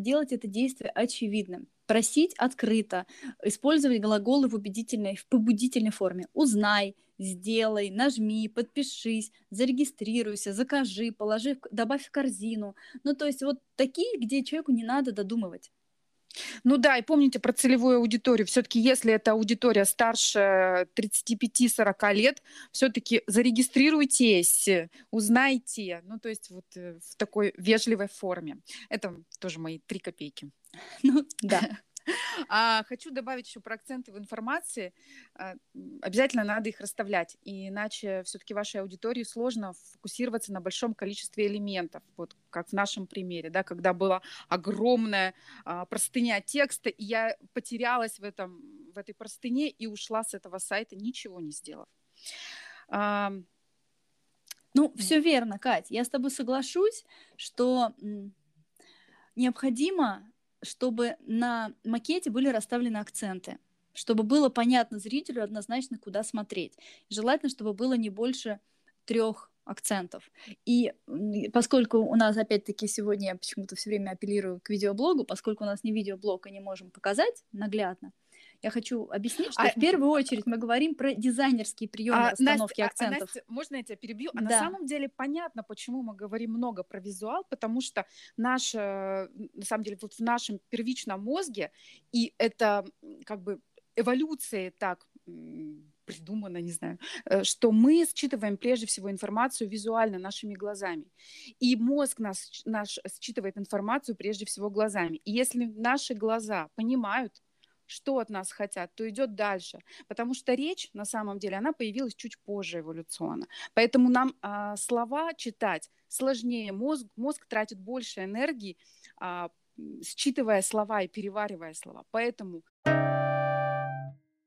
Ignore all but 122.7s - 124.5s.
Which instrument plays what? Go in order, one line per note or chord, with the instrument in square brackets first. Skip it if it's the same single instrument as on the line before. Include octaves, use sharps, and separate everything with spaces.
[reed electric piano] C#3 E5 [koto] D#4 [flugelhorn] D5 [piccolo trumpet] G5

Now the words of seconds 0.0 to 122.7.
делать это действие очевидным. Просить открыто, использовать глаголы в убедительной, в побудительной форме. Узнай, сделай, нажми, подпишись, зарегистрируйся, закажи, положи, добавь в корзину. Ну, то есть вот такие, где человеку не надо додумывать. Ну да, и помните про целевую аудиторию. Все-таки, если эта аудитория старше 35-40 лет, все-таки зарегистрируйтесь, узнайте. Ну, то есть вот э, в такой вежливой форме. Это тоже мои три копейки. Ну, да. А хочу добавить еще про акценты в информации. А, обязательно надо их расставлять, иначе все-таки вашей аудитории сложно фокусироваться на большом количестве элементов, вот как в нашем примере, да, когда была огромная а, простыня текста, и я потерялась в этом в этой простыне и ушла с этого сайта, ничего не сделав. А, ну, все верно, Кать. Я с тобой соглашусь, что необходимо, чтобы на макете были расставлены акценты, чтобы было понятно зрителю однозначно, куда смотреть. Желательно, чтобы было не больше трех акцентов. И поскольку у нас, опять-таки, сегодня я почему-то все время апеллирую к видеоблогу, поскольку у нас не видеоблог и не можем показать наглядно, я хочу объяснить, что а... в первую очередь мы говорим про дизайнерские приемы а, расстановки Настя, акцентов. А, Настя, можно я тебя перебью? А да. на самом деле понятно, почему мы говорим много про визуал, потому что наш, на самом деле, вот в нашем первичном мозге, и это как бы эволюция так придумано, не знаю, э, что мы считываем прежде всего информацию визуально нашими глазами. И мозг нас, наш считывает информацию прежде всего глазами. И если наши глаза понимают, что от нас хотят, то идет дальше. Потому что речь, на самом деле, она появилась чуть позже эволюционно. Поэтому нам а, слова читать сложнее. Мозг, мозг тратит больше энергии, а, считывая слова и переваривая слова. Поэтому,